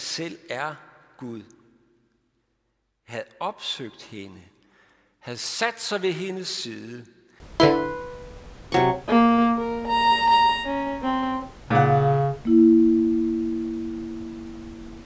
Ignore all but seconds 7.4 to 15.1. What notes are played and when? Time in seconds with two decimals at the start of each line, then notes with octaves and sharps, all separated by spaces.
7.60 D3 E4 B4 C6
8.72 C3 F#3 C#6
9.08 A#3
9.58 A#4
9.88 A#5
10.30 A#5
10.66 C#4
11.03 C4
11.70 A#2 C#3 F#5
12.45 A#3 E4